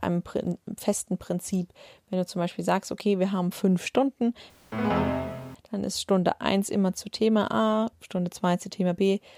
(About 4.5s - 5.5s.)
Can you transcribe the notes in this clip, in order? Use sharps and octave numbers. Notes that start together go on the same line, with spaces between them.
A2
B3
G#3
F2
C3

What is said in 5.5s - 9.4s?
dann ist Stunde eins immer zu Thema A, Stunde zwei zu Thema B,